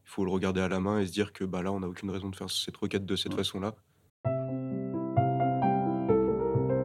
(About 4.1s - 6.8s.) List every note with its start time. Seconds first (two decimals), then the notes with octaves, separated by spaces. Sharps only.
4.25 C3 E5
4.48 C4
4.71 G3
4.93 E4
5.17 C3 F5
5.40 C4 F5
5.62 G3 G5
5.86 E4
6.08 C2 A4
6.27 G3 A4
6.39 A#4
6.54 C3
6.69 C5